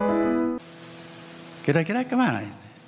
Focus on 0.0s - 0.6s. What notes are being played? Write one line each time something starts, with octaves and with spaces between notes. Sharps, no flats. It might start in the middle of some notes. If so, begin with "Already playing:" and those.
Already playing: G#3 B4 D5
E4
B3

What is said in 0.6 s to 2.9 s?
Kira-kira ke mana